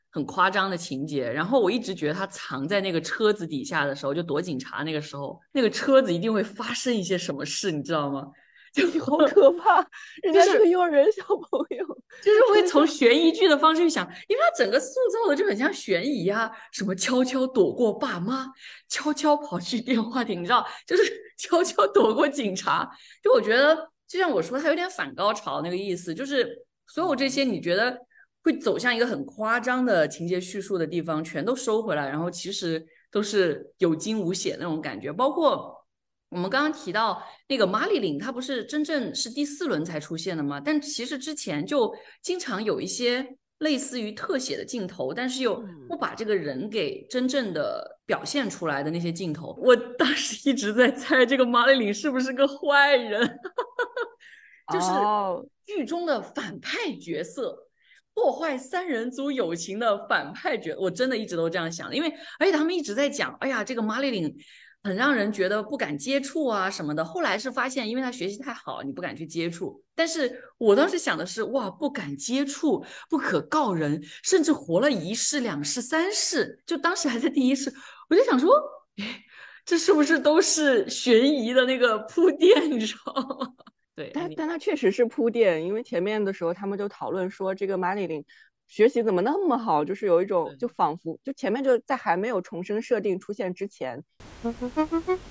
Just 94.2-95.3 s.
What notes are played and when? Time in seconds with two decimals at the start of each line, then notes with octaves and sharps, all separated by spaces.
94.44 A#3
94.61 B3
94.77 D#4
94.92 E4
95.08 F#4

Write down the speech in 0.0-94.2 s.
很夸张的情节，然后我一直觉得他藏在那个车子底下的时候，就躲警察那个时候，那个车子一定会发生一些什么事，你知道吗？就好可怕，人家是个幼儿园小朋友，就是会从悬疑剧的方式去想，因为他整个塑造的就很像悬疑啊，什么悄悄躲过爸妈，悄悄跑去电话亭，你知道，就是悄悄躲过警察。就我觉得，就像我说，他有点反高潮那个意思，就是所有这些，你觉得？会走向一个很夸张的情节叙述的地方，全都收回来，然后其实都是有惊无险那种感觉。包括我们刚刚提到那个马里琳，她不是真正是第四轮才出现的吗？但其实之前就经常有一些类似于特写的镜头，但是又不把这个人给真正的表现出来的那些镜头。我当时一直在猜这个马里琳是不是个坏人，就是剧中的反派角色。破坏三人组友情的反派角，我真的一直都这样想，因为而且他们一直在讲，哎呀，这个马丽琳很让人觉得不敢接触啊什么的。后来是发现，因为他学习太好，你不敢去接触。但是我当时想的是，哇，不敢接触，不可告人，甚至活了一世、两世、三世，就当时还在第一世，我就想说，哎，这是不是都是悬疑的那个铺垫，你知道吗？但但他确实是铺垫，因为前面的时候他们就讨论说这个马里琳学习怎么那么好，就是有一种就仿佛就前面就在还没有重生设定出现之前，